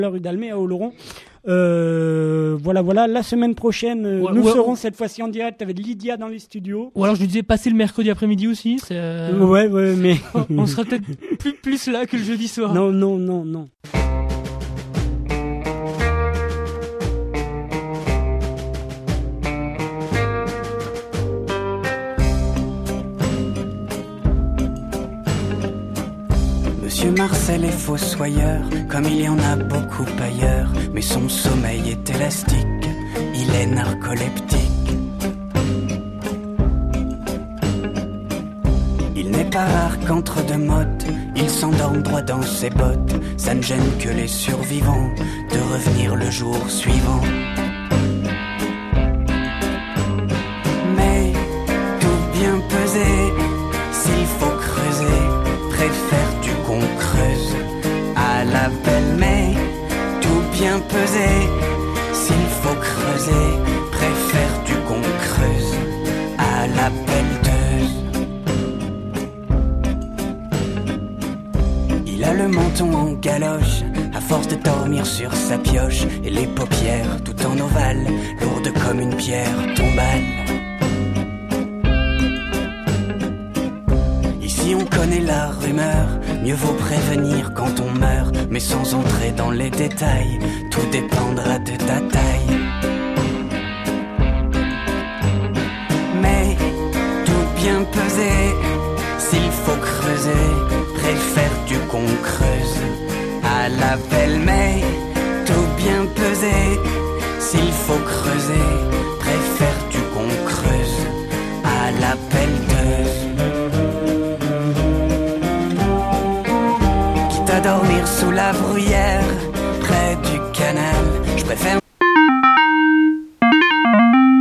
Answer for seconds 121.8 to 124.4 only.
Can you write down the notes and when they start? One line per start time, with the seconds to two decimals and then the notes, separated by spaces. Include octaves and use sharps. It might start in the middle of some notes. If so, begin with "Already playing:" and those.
122.01 F4
122.16 D#4
122.29 C4
122.43 C4
122.57 D#4
123.42 A#3
123.52 D#4
123.61 F4
123.71 D#4
123.85 A#3
123.93 G#3
123.99 A#3
124.13 C4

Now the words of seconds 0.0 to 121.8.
la rue d'Almé à Oloron. Euh, voilà, voilà. La semaine prochaine, euh, nous serons cette fois-ci en direct avec Lydia dans les studios. Ou alors je lui disais passer le mercredi après-midi aussi. Ouais, ouais, mais on sera peut-être plus, plus là que le jeudi soir. Non, non, non, non. Marcel est fossoyeur, comme il y en a beaucoup ailleurs, mais son sommeil est élastique, il est narcoleptique. Il n'est pas rare qu'entre deux mottes, il s'endorme droit dans ses bottes, ça ne gêne que les survivants de revenir le jour suivant. Sur sa pioche, et les paupières tout en ovale, lourdes comme une pierre tombale. Si on connaît la rumeur, mieux vaut prévenir quand on meurt, mais sans entrer dans les détails, tout dépendra de ta taille. Mais tout bien pesé, s'il faut creuser, préfères-tu qu'on creuse à la belle mais bien pesé, s'il faut creuser, préfères-tu qu'on creuse à la pelleteuse. dormir sous la bruyère, près du canal. Je préfère